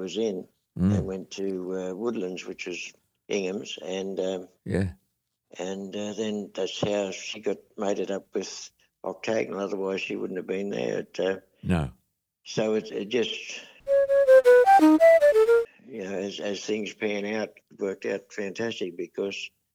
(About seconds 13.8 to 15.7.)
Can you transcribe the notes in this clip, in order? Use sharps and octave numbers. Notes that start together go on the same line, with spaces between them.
C#5
C#5
C5
B4
G5
D#4
E5
D5
A4
A#4